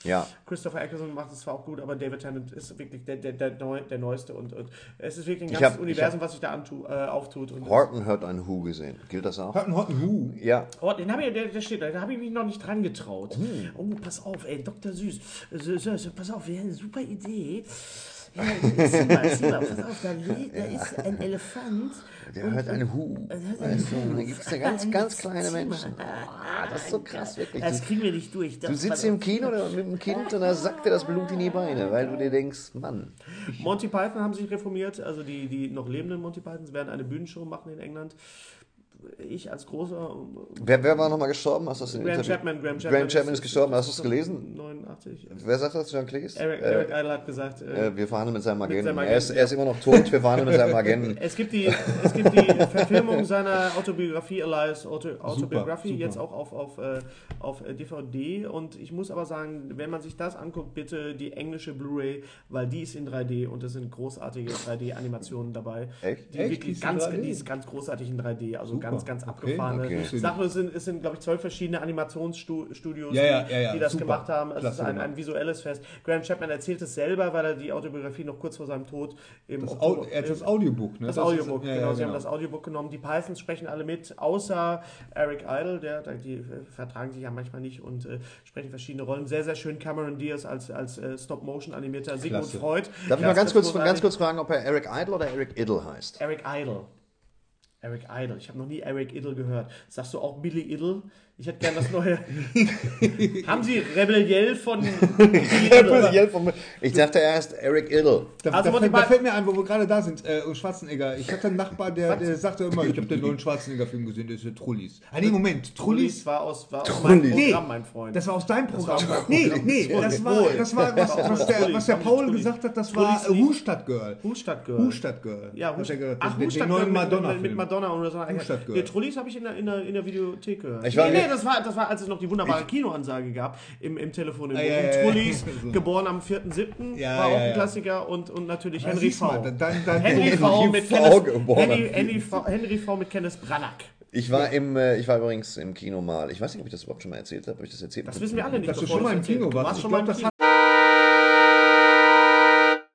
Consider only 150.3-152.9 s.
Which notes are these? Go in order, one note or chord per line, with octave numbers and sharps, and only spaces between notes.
D#4 A#4 B4 G5 A#5 B5